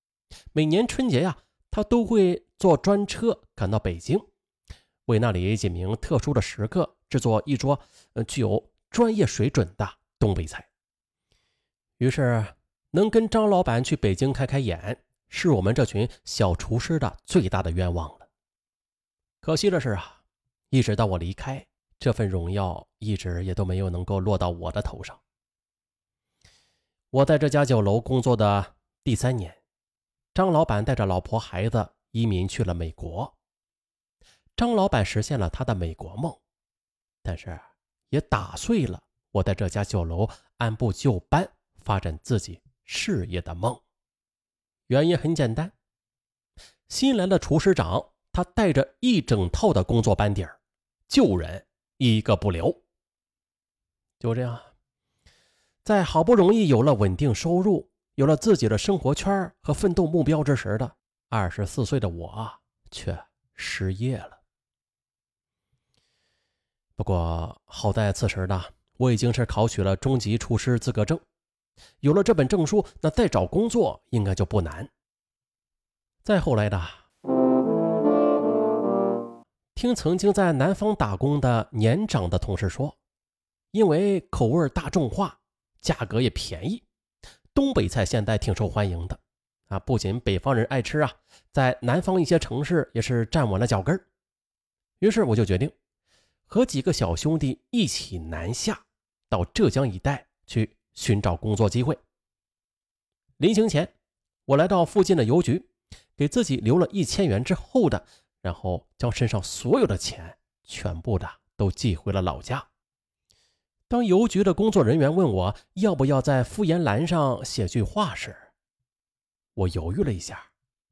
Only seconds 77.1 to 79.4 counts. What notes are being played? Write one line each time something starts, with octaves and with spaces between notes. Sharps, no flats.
D2 C3 F3 C4 E4
A2 E3 A3
A2 F3 A3 D4
A#2 A3 D4
A#2 G3 D4